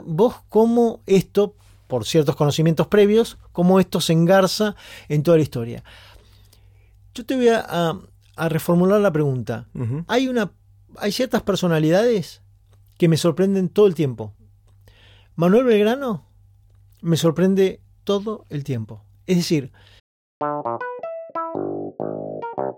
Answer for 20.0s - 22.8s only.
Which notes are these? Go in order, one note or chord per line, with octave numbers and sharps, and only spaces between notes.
D3
A#2
B4
E5
E4
G1
G#1
A#4
C2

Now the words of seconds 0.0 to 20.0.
vos cómo esto, por ciertos conocimientos previos, cómo esto se engarza en toda la historia. Yo te voy a, reformular la pregunta. hay, una, hay ciertas personalidades que me sorprenden todo el tiempo. Manuel Belgrano me sorprende todo el tiempo. Es decir,